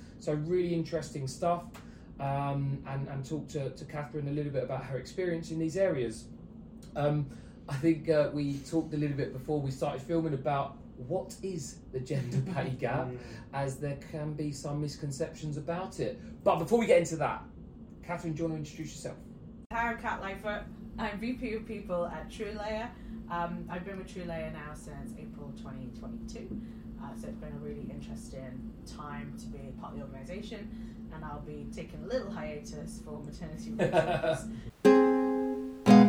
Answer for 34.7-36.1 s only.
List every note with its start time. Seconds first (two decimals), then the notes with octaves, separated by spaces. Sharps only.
34.85 C4 G#4
35.86 B2 G#3 B3 F5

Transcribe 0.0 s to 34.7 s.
So, really interesting stuff. Um, and, and talk to, to Catherine a little bit about her experience in these areas. Um, I think uh, we talked a little bit before we started filming about what is the gender pay gap, as there can be some misconceptions about it. But before we get into that, Catherine, do you want to introduce yourself? Hi, I'm Kat Lightfoot. I'm VP of People at TrueLayer. Um, I've been with TrueLayer now since April 2022. Uh, so it's been a really interesting time to be part of the organisation, and I'll be taking a little hiatus for maternity reasons